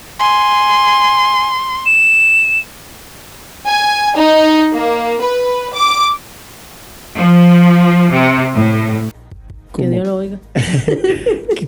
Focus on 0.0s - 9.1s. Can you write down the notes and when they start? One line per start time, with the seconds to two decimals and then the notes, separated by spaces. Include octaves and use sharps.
0.20 G#5 C6
1.86 E7
3.67 G#5
4.16 D#4
4.73 A#3
5.23 B4
5.75 D6
7.15 F3
8.12 C3
8.54 A2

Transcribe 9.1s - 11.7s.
que Dios lo oiga. que